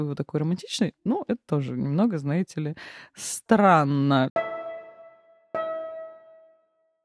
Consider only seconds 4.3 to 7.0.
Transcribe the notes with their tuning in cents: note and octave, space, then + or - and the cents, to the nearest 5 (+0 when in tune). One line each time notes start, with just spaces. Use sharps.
E5 +0
E5 -35